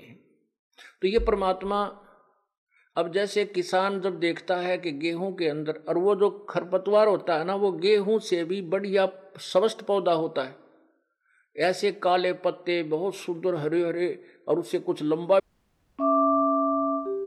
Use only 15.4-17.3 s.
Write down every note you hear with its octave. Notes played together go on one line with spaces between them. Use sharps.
C#4 E5 D6
G4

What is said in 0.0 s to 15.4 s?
हैं। तो ये परमात्मा अब जैसे किसान जब देखता है कि गेहूँ के अंदर और वो जो खरपतवार होता है ना, वो गेहूँ से भी बढ़िया स्वस्थ पौधा होता है। ऐसे काले पत्ते बहुत सुंदर हरे हरे और उससे कुछ लंबा